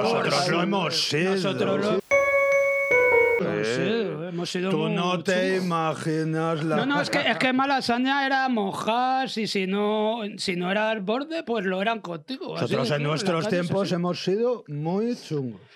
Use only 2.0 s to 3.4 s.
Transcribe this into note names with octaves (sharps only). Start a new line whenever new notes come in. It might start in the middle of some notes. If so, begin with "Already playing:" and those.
C#5 C#7
C#7
B4 C#7
A#4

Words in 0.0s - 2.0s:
nosotros al- lo hemos sido. Nosotros lo sí.